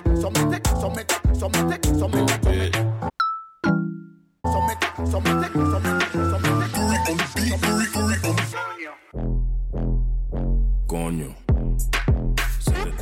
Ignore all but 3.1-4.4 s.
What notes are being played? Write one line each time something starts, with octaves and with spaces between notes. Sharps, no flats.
E6
E3 G3 C#4 E4 F6